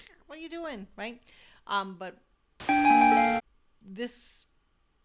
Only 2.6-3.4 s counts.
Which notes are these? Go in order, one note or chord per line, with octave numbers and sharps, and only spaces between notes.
D4 G5
G#5
A#3
G5
A4
F5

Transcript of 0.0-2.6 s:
what are you doing, right? Um, but